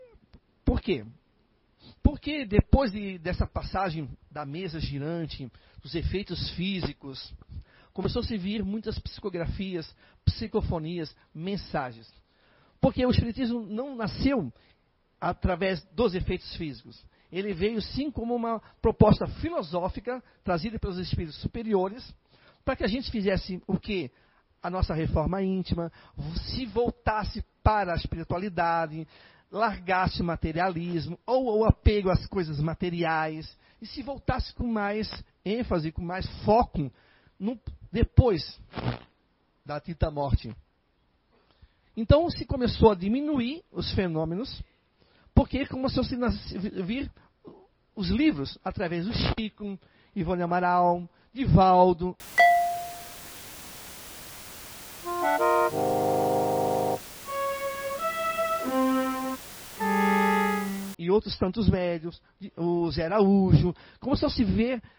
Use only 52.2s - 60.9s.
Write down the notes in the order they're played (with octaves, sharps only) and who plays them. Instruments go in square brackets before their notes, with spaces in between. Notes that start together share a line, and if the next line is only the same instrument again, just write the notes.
[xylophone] F5 B6
[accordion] F4
D4 E5 F#5
F4 A#4 D#5
G#2 C3 D#3
[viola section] C#5
E5
C4
[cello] G3 [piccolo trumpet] G#4 [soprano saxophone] A4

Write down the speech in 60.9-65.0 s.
e outros tantos médios, o Zé Araújo, começou a se ver,